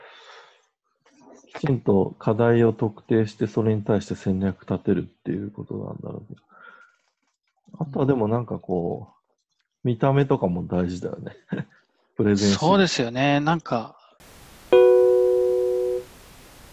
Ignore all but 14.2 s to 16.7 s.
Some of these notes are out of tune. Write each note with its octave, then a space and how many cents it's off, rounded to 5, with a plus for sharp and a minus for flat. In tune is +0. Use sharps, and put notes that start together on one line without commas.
F#4 +0 B4 +0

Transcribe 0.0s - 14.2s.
きちんと課題を特定して、それに対して戦略立てるっていうことなんだろうけど。あとはでもなんかこう、見た目とかも大事だよね。プレゼンそうですよね。なんか、